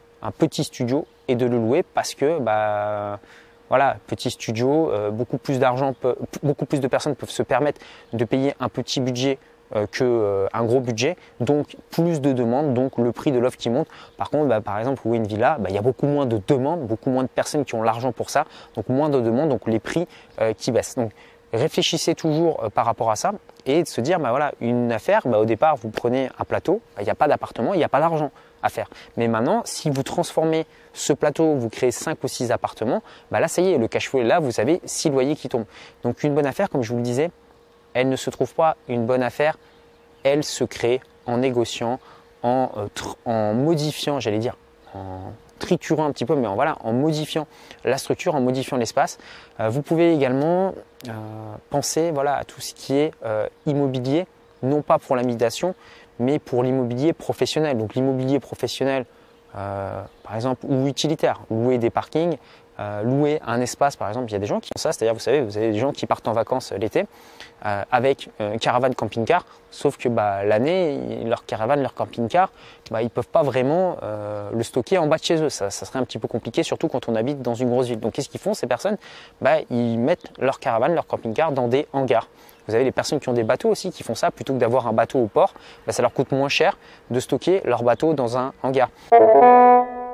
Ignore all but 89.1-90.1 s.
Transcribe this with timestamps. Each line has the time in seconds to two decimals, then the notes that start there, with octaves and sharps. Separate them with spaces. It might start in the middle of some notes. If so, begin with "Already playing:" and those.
89.12 A#3
89.19 A2
89.26 A3
89.34 C#3
89.41 B3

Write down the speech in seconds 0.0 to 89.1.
un petit studio et de le louer parce que bah voilà, petit studio, euh, beaucoup plus d'argent, beaucoup plus de personnes peuvent se permettre de payer un petit budget euh, qu'un euh, gros budget, donc plus de demandes, donc le prix de l'offre qui monte. Par contre, bah, par exemple, louer une villa, bah, il y a beaucoup moins de demandes, beaucoup moins de personnes qui ont l'argent pour ça, donc moins de demandes, donc les prix qui baissent. Donc réfléchissez toujours par rapport à ça et de se dire, bah voilà, une affaire, bah, au départ, vous prenez un plateau, bah, il n'y a pas d'appartement, il n'y a pas d'argent Mais maintenant, si vous transformez ce plateau, vous créez 5 ou 6 appartements, bah là, ça y est, le cash flow est là, vous avez 6 loyers qui tombent. Donc une bonne affaire, comme je vous le disais, elle ne se trouve pas une bonne affaire, elle se crée en négociant, en, euh, modifiant, j'allais dire, en triturant un petit peu, mais en, voilà, en modifiant la structure, en modifiant l'espace. Euh, vous pouvez également euh, penser voilà, à tout ce qui est immobilier, non pas pour l'habitation, mais pour l'immobilier professionnel. Donc l'immobilier professionnel, par exemple, ou utilitaire, louer des parkings, euh, louer un espace, par exemple, il y a des gens qui font ça, c'est-à-dire, vous savez, vous avez des gens qui partent en vacances l'été euh, avec une caravane camping-car, sauf que bah, l'année, leur caravane, leur camping-car, bah, ils ne peuvent pas vraiment euh, le stocker en bas de chez eux. Ça, ça, serait un petit peu compliqué, surtout quand on habite dans une grosse ville. Donc, qu'est-ce qu'ils font, ces personnes? Bah, Ils mettent leur caravane, leur camping-car dans des hangars. Vous avez les personnes qui ont des bateaux aussi qui font ça plutôt que d'avoir un bateau au port, bah, ça leur coûte moins cher de stocker leur bateau dans un hangar.